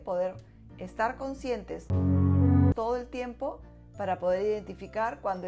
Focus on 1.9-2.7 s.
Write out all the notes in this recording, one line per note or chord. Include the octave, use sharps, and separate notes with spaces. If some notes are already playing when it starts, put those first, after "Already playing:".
Already playing: F#2 C#3
C#4
B3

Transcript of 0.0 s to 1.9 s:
poder estar conscientes